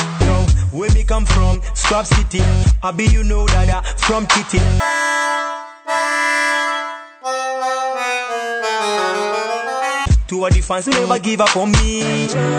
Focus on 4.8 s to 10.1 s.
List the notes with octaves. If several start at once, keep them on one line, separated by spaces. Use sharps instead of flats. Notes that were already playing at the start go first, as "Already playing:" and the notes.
Already playing: D4 E4
D4 E4
C4
C4
B3
A#3
A3
G#3
F#3
G#3
A3
A#3
C4
C#4